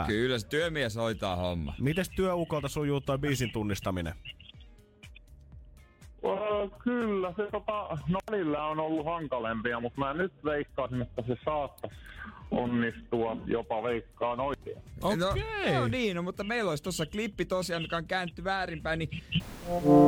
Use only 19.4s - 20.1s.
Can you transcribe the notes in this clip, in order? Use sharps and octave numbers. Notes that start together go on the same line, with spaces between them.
F3
D3 F3